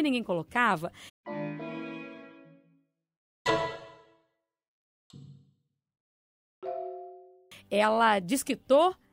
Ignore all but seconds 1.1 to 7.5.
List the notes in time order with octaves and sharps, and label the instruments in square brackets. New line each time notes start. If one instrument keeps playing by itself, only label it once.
[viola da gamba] D#3 G#3 [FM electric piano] D4 F4 B5
[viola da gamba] E3 C#4 [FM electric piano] A#3 E4
[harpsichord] E4 A4 C#5 A5 B5
[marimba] F#4 C5 E5 F5